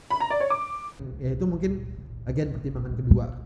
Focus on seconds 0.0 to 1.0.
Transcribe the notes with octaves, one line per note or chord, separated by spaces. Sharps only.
B5
A#5
D5
C#5
D6